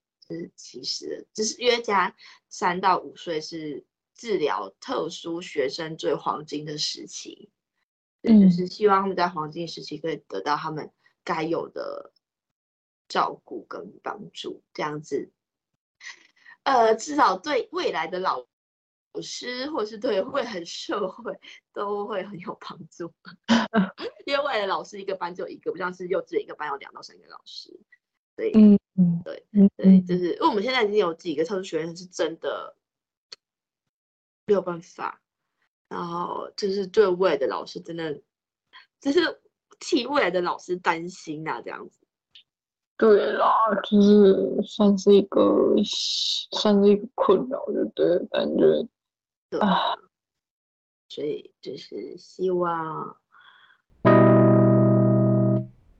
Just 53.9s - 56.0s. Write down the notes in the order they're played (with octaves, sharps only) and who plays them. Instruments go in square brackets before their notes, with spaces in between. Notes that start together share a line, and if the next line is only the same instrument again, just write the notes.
[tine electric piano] B2 G3 E4 D#5